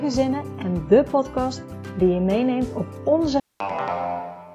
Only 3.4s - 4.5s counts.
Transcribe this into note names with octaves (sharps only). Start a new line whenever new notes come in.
G2
E2
C3
F2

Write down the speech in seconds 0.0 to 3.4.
gezinnen en de podcast die je meeneemt op onze